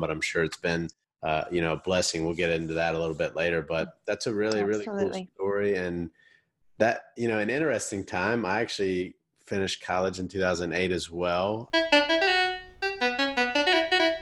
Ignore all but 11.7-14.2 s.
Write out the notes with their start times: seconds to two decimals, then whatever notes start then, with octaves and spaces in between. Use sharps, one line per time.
11.74 E4
11.92 D4
12.09 E4
12.21 G4
12.28 F#4
12.82 G4
13.01 B3
13.19 C#4
13.37 B3
13.55 D4
13.67 F#4
13.74 E4
13.92 F#4
14.00 E4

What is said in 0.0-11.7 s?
but i'm sure it's been uh, you know a blessing. We'll get into that a little bit later but that's a really Absolutely. really cool story. And that you know an interesting time. I actually finished college in 2008 as well.